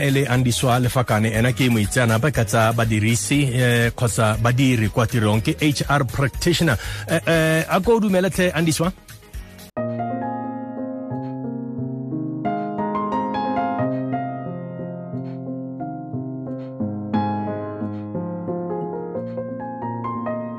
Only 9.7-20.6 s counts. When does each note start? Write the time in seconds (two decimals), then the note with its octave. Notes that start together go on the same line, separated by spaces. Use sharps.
9.77 A#2 D#5
9.99 F5
10.10 C4
10.21 G#5
10.44 C4
10.77 C4
11.10 C3 G#5
11.44 A#3
11.78 C3
12.11 D#3
12.44 G#3 F5
12.78 G#3 A#5
12.95 C6
13.12 C4 A#5
13.34 G#5
13.45 C4
13.56 F5
13.79 C3 D#5
14.12 C3 F5
14.46 F3
14.79 F3
15.13 C3
15.46 C4
15.79 D#3 F5
16.13 C3
16.47 C4
16.80 G#2
17.13 G#2 G#5
17.47 G#3
17.81 G#2
18.15 F3
18.48 F3 F4
18.70 G#4
18.82 F3
18.93 A#4
19.15 A#2 C5
19.37 C5
19.48 C4
19.60 G#5
19.82 A#2 A#5
20.04 C6
20.15 A#2
20.26 D#5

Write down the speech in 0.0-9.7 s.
e le andiswa lefakane. Ena ke moitseanape ka tsa badirisi eh, kgotsa badiri kwa tirong ke hr practitioner. Eh, eh, a ko o dumeletlhe andiswa